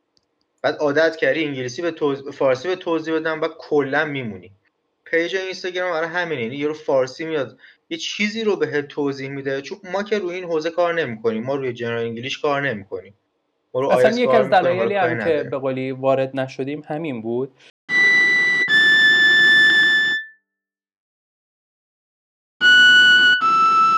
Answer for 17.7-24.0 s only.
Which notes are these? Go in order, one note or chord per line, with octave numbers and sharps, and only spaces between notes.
B6
A6
F#6
E6